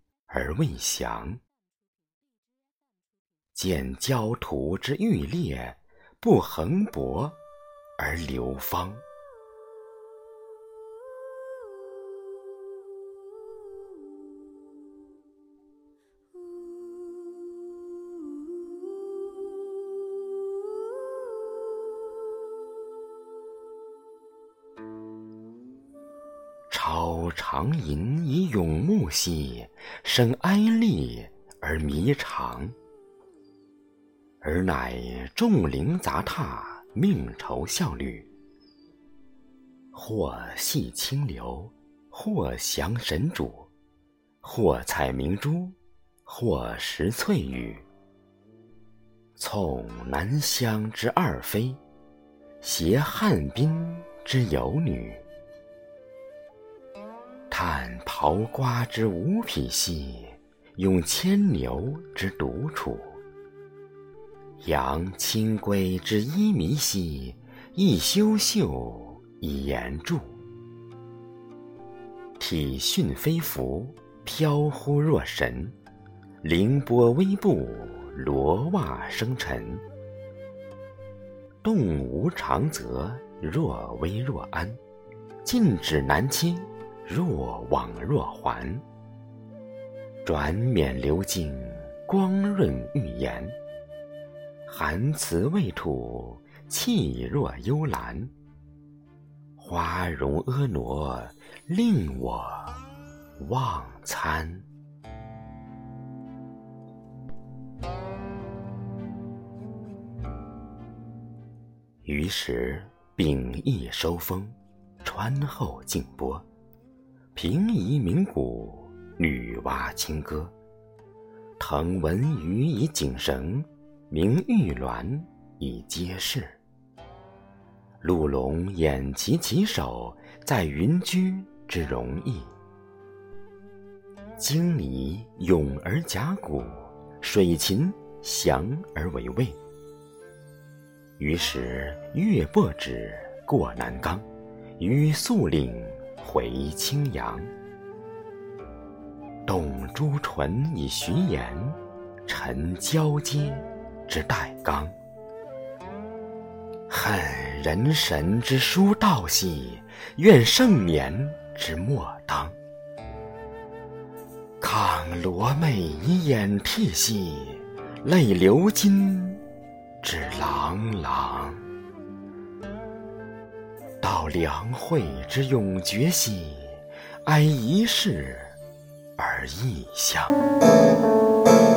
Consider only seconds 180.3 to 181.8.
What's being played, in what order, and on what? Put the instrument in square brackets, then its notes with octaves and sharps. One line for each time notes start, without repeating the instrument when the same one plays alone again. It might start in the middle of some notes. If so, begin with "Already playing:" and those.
Already playing: [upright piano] C#4 D4
C#4
[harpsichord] E2 C#3 E3 A3 [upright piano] A#3
[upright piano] A3
[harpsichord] C#3 F3 A3 E4 [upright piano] A#3